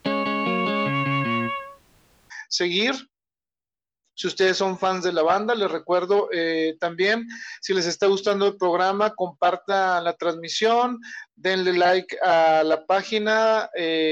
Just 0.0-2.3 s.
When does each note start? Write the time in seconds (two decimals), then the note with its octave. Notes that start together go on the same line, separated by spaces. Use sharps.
0.06 G#3 C#4 C#5
0.26 G#3 C#4
0.46 F#3 A#3
0.66 G#3 C#4
0.86 C#3
1.06 C#3
1.25 A#2